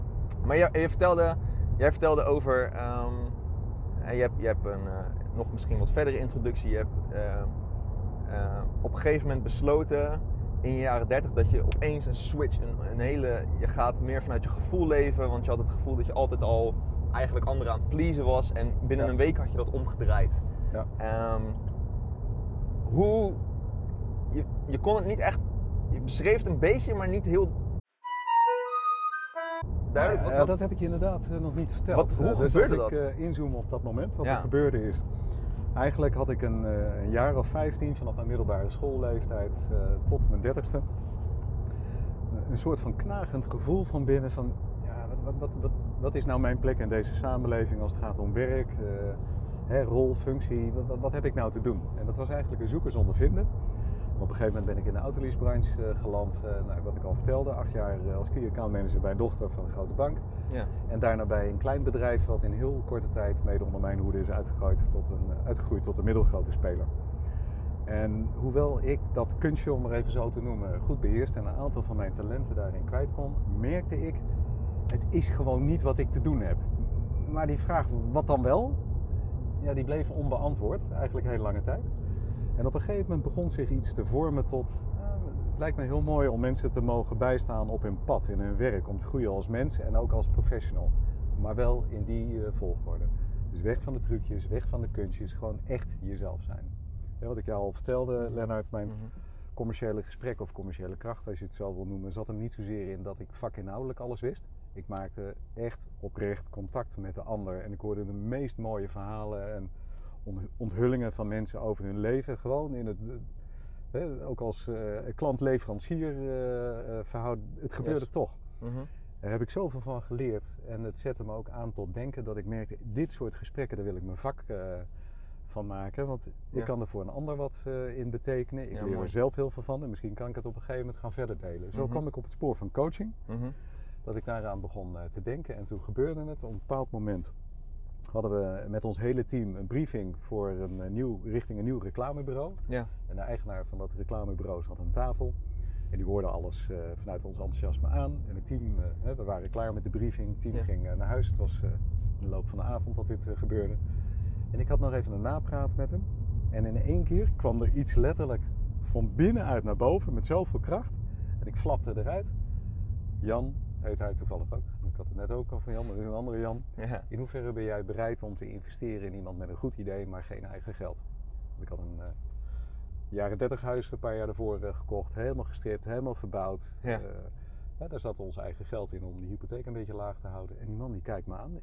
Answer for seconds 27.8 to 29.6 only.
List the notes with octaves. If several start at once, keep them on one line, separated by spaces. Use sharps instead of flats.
B5
A#5
B4
D#6
G6
E4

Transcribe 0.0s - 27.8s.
maar je, je vertelde, jij vertelde over, ehm, eh, je hebt, je hebt een eh, nog misschien wat verdere introductie. Je hebt ehm, eh, op een gegeven moment besloten in je jaren 30 dat je opeens een switch, een, een hele, je gaat meer vanuit je gevoel leven. Want je had het gevoel dat je altijd al eigenlijk anderen aan het pleasen was. En binnen Ja. een week had je dat omgedraaid. Ja. Ehm, hoe. Je, je kon het niet echt. Je beschreef het een beetje, maar niet heel